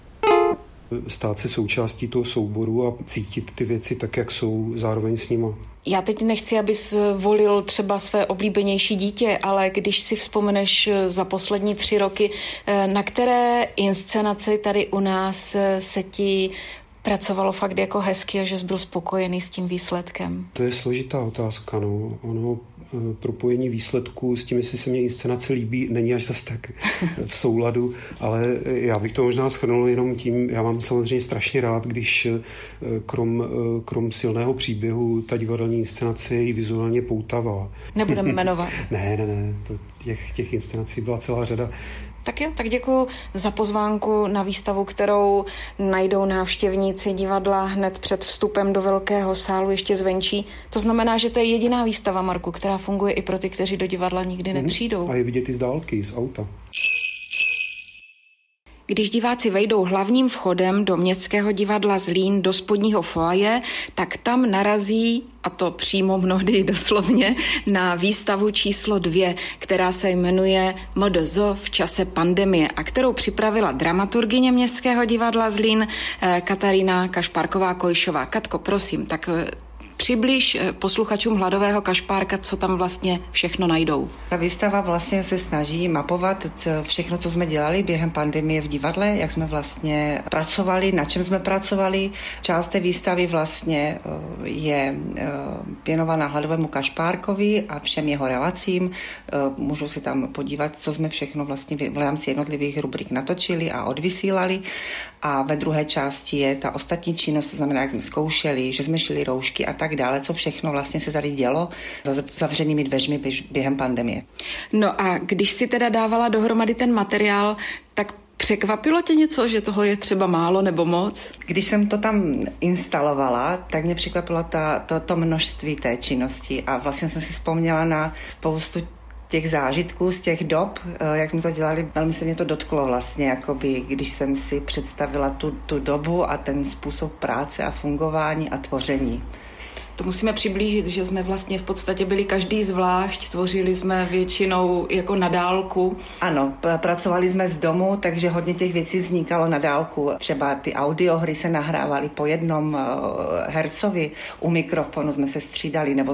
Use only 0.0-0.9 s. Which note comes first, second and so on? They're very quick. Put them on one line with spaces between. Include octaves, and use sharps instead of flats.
A4 G#4 F4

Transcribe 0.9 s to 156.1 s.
stát se součástí toho souboru a cítit ty věci tak, jak jsou zároveň s nima. Já teď nechci, abys volil třeba své oblíbenější dítě, ale když si vzpomeneš za poslední tři roky, eh, na které inscenace tady u nás eh, se ti pracovalo fakt jako hezky a že jsi byl spokojený s tím výsledkem? To je složitá otázka. No. Ono eh, propojení výsledků s tím, jestli se mě inscenace líbí, není až zase tak v souladu, ale já bych to možná schrnul jenom tím, já mám samozřejmě strašně rád, když eh, krom, eh, krom silného příběhu ta divadelní inscenace je vizuálně poutavá. Nebudeme jmenovat. ne, ne, ne, to těch, těch inscenací byla celá řada. Tak jo, tak děkuji za pozvánku na výstavu, kterou najdou návštěvníci divadla hned před vstupem do velkého sálu ještě zvenčí. To znamená, že to je jediná výstava, Marku, která funguje i pro ty, kteří do divadla nikdy mhm. nepřijdou. A je vidět i z dálky, z auta. Když diváci vejdou hlavním vchodem do městského divadla Zlín do spodního foaje, tak tam narazí, a to přímo mnohdy doslovně, na výstavu číslo dvě, která se jmenuje MDZ v čase pandemie a kterou připravila dramaturgině městského divadla Zlín eh, Katarína Kašparková-Kojšová. Katko, prosím, tak eh, Přibliž eh, posluchačům Hladového kašpárka, co tam vlastně všechno najdou. Ta výstava vlastně se snaží mapovat všechno, co jsme dělali během pandemie v divadle, jak jsme vlastně pracovali, na čem jsme pracovali. Část té výstavy vlastně eh, je eh, věnovaná Hladovému kašpárkovi a všem jeho relacím. Můžou se tam podívat, co jsme všechno vlastně v rámci jednotlivých rubrik natočili a odvysílali. A ve druhé části je ta ostatní činnost, to znamená, jak jsme zkoušeli, že jsme šili roušky a tak tak dále, co všechno vlastně se tady dělo za zavřenými dveřmi během pandemie. No a když si teda dávala dohromady ten materiál, tak Překvapilo tě něco, že toho je třeba málo nebo moc? Když jsem to tam instalovala, tak mě překvapilo ta, to, to množství té činnosti a vlastně jsem si vzpomněla na spoustu těch zážitků z těch dob, eh, jak jsme to dělali, velmi se mě to dotklo vlastně, jakoby, když jsem si představila tu, tu dobu a ten způsob práce a fungování a tvoření. To musíme přiblížit, že jsme vlastně v podstatě byli každý zvlášť, tvořili jsme většinou jako na dálku. Ano, pracovali jsme z domu, takže hodně těch věcí vznikalo na dálku. Třeba ty audiohry se nahrávaly po jednom eh, hercovi, u mikrofonu jsme se střídali nebo